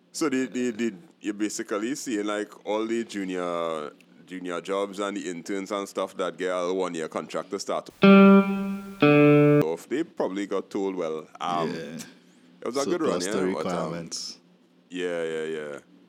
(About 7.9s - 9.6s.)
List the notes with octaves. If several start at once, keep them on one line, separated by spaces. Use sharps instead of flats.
G3
D3